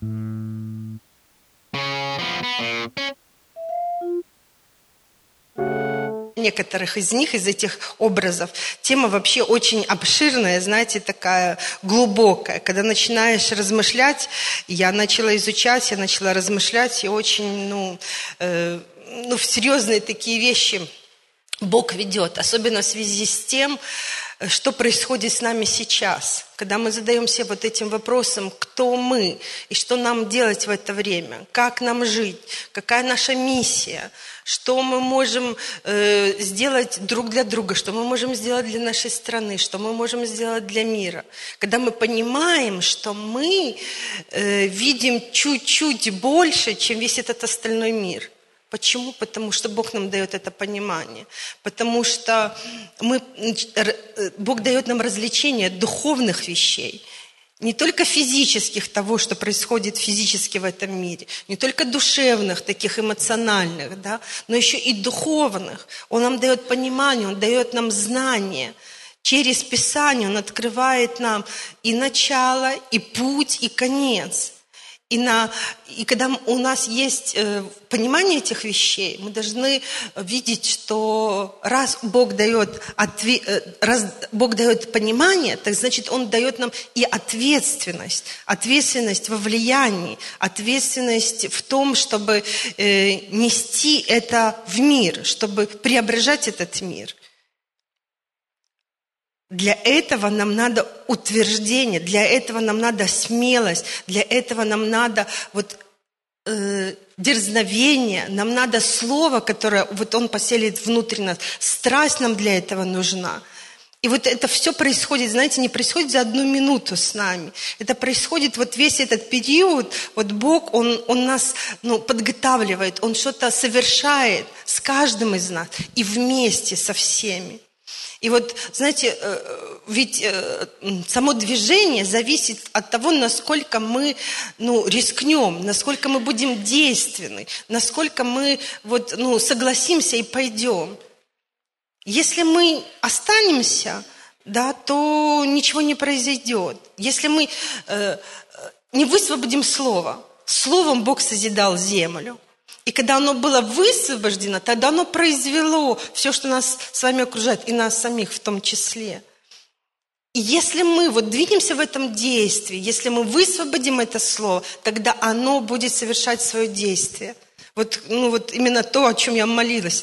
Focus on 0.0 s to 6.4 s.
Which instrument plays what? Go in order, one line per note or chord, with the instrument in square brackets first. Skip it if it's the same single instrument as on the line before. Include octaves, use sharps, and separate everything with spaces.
[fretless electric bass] A2
[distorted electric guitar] C#3 C#4
F3 B3
B3
A#2
C#4
[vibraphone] E5
F5
F4
[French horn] C#3 [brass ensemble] A3 [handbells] F#4 G4 F5 [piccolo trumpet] F#5